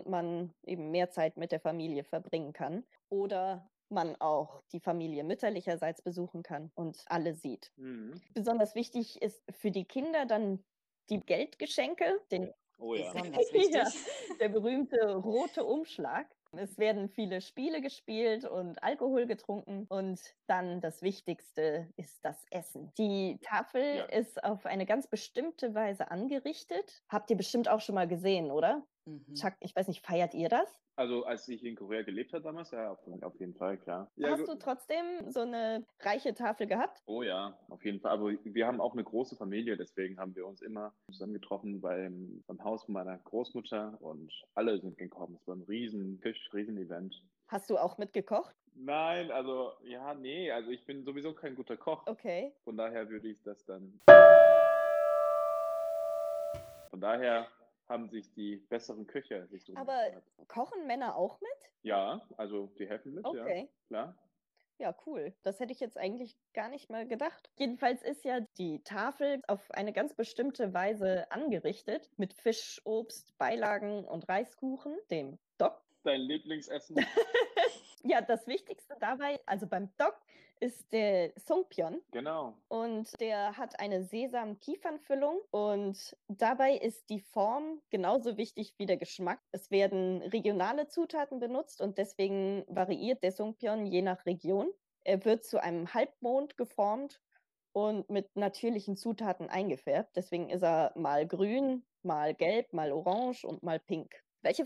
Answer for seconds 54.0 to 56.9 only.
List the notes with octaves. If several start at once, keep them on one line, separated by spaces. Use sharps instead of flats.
D5 E5 G#6